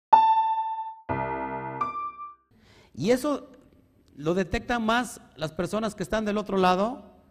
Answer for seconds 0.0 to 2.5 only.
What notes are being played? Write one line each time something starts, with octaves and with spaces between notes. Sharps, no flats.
A5
C2
D6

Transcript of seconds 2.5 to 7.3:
Y eso lo detectan más las personas que están del otro lado,